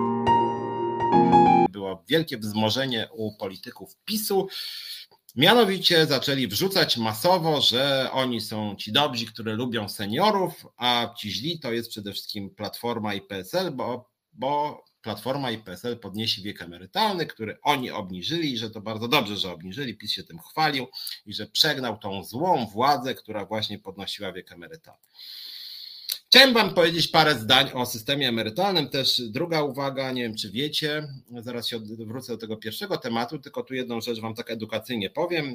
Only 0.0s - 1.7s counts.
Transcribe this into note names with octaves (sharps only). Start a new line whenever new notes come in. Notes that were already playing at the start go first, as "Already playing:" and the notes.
Already playing: A#2 G3 A#3 A#5 C6
A#5
A#5
C3 F3 A#3 G#5
G#5
G5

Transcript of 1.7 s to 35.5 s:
było wielkie wzmożenie u polityków PiSu, Mianowicie zaczęli wrzucać masowo, że oni są ci dobrzy, którzy lubią seniorów, a ci źli to jest przede wszystkim Platforma i PSL, bo, bo Platforma i PSL podnieśli wiek emerytalny, który oni obniżyli i że to bardzo dobrze, że obniżyli. PiS się tym chwalił i że przegnał tą złą władzę, która właśnie podnosiła wiek emerytalny. Chciałem Wam powiedzieć parę zdań o systemie emerytalnym. Też druga uwaga, nie wiem czy wiecie, zaraz się wrócę do tego pierwszego tematu, tylko tu jedną rzecz Wam tak edukacyjnie powiem,